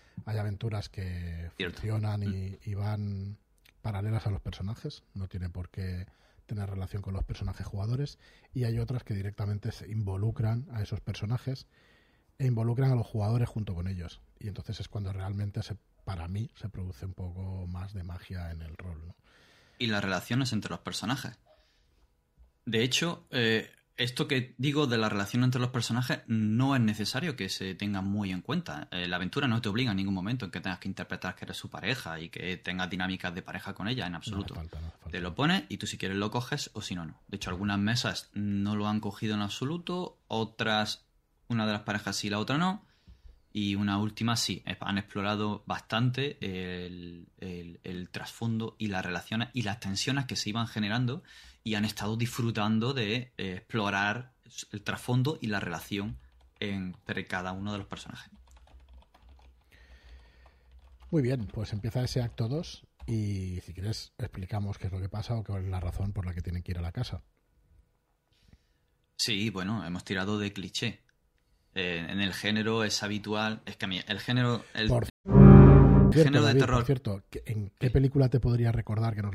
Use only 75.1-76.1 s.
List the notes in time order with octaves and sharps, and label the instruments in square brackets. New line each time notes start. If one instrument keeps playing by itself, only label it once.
[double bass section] A#1 F2 C#3 G3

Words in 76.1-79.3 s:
cierto, género de terror por cierto, ¿qué- ¿en qué película te podría recordar que nos